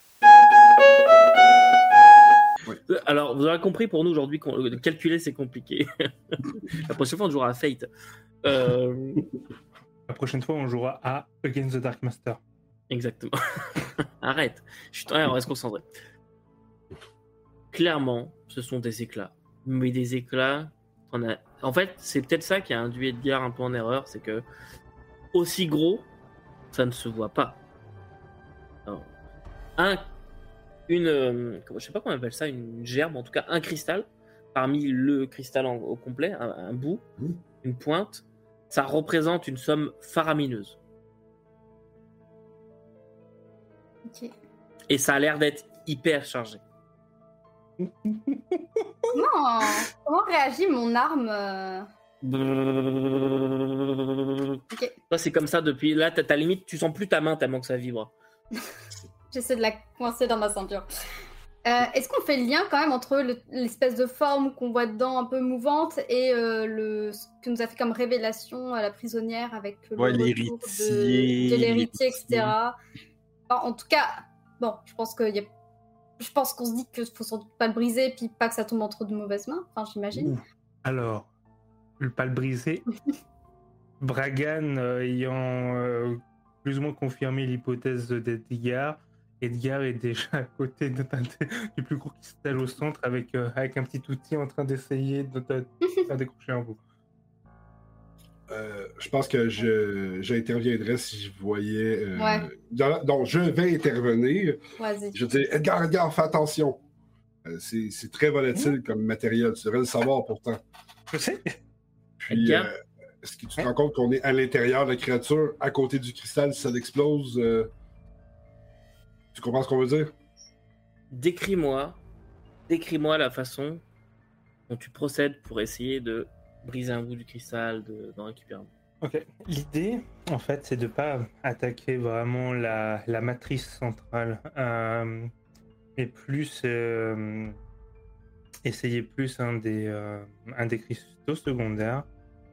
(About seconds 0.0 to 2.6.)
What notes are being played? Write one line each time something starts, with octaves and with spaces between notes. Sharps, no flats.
G#5
G#5
C#5
E5
F#5
G#5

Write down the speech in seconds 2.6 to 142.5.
Ouais. Alors, vous aurez compris pour nous aujourd'hui, calculer c'est compliqué. La prochaine fois, on jouera à Fate. Euh, La prochaine fois, on jouera à Against the Dark Master. exactement. Arrête. Chut, ouais, on reste concentré. Clairement, ce sont des éclats. Mais des éclats. on a- En fait, c'est peut-être ça qui a induit Edgar un peu en erreur, c'est que aussi gros, ça ne se voit pas. Alors, un, une, euh, comment- je sais pas comment on appelle ça, une gerbe, en tout cas un cristal, parmi le cristal en- au complet, un, un bout, une pointe, ça représente une somme faramineuse. Et ça a l'air d'être hyper chargé. Comment, comment réagit mon arme euh, Ok. Toi, c'est comme ça depuis. Là, t'as ta limite, tu sens plus ta main tellement que ça vibre. J'essaie de la coincer dans ma ceinture. Euh, Est-ce qu'on fait le lien quand même entre le- l'espèce de forme qu'on voit dedans un peu mouvante et euh, le, ce que nous a fait comme révélation à la prisonnière avec le Ouais, retour l'héritier, de, de l'héritier, etc. Enfin, en tout cas, bon, je pense qu'il y a... Je pense qu'on se dit qu'il faut sans doute pas le briser puis pas que ça tombe entre de mauvaises mains. Enfin, j'imagine. Alors, le pas le briser. Bragan euh, ayant euh, plus ou moins confirmé l'hypothèse d'Edgar, Edgar est déjà à côté de, de- du plus gros cristal au centre avec, euh, avec un petit outil en train d'essayer de, de faire décrocher un bout. Euh, je pense que je j'interviendrais si je voyais. euh, Ouais. dans- donc, je vais intervenir. Vas-y. Je dis Edgar, Edgar, fais attention. Euh, c'est c'est très volatile comme matériel. Tu devrais le savoir pourtant. Je sais. Puis, Edgar? euh, est-ce que tu te rends compte qu'on est à l'intérieur de la créature, à côté du cristal, si ça l'explose euh, Tu comprends ce qu'on veut dire? Décris-moi, décris-moi la façon dont tu procèdes pour essayer de briser un bout du cristal, de- d'en récupérer un bout. Ok. L'idée, en fait, c'est de pas attaquer vraiment la, la matrice centrale, euh, mais plus euh, essayer plus un des, euh, un des cristaux secondaires.